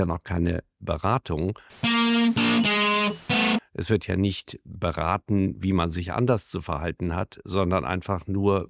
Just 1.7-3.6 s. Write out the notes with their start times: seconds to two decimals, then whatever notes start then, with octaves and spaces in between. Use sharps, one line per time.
1.84 A#3
2.37 A#3 D4
2.65 G#3
3.30 A3 B3